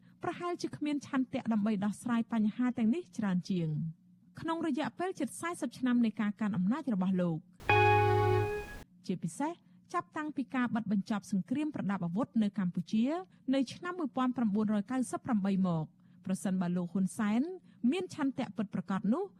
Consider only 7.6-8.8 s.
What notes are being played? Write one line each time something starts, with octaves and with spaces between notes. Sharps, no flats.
G#2 F#4 G#4 G#5